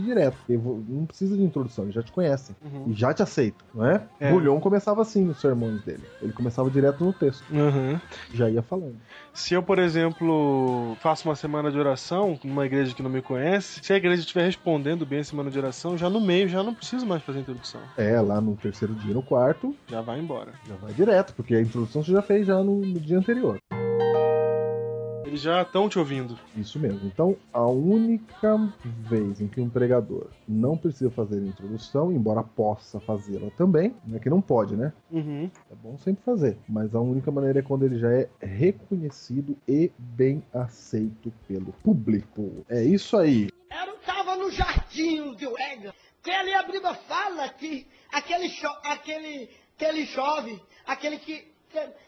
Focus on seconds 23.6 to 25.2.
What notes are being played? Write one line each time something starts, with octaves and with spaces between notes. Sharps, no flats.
A#2 G3 A5 C6
G5 A#5
D#5 G5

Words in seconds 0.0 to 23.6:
ir direto. Não precisa de introdução, eles já te conhecem. Uhum. E já te aceitam, não é? É. Bulhon começava assim os sermões dele. Ele começava direto no texto, Uhum. já ia falando. Se eu, por exemplo, faço uma semana de oração numa igreja que não me conhece, se a igreja estiver respondendo bem a semana de oração, já no meio já não preciso mais fazer introdução. É, lá no terceiro dia, no quarto, Já vai embora. já vai direto, porque a introdução você já fez já no, no dia anterior.